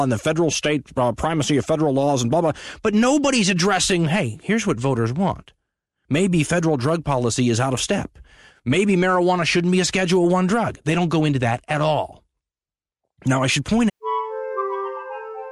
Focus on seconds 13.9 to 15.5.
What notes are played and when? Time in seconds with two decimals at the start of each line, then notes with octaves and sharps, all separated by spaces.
14.02 A4 B5 C#6
14.29 C5
14.55 G4 C6 D6
14.69 B5 C#6
14.82 C5 A#5 C6
14.95 A5 B5
15.09 A4 G#5 A#5
15.35 C5 G5 A5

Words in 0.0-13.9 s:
and the federal state uh, primacy of federal laws and blah, blah. But nobody's addressing, hey, here's what voters want. Maybe federal drug policy is out of step. Maybe marijuana shouldn't be a Schedule One drug. They don't go into that at all. Now, I should point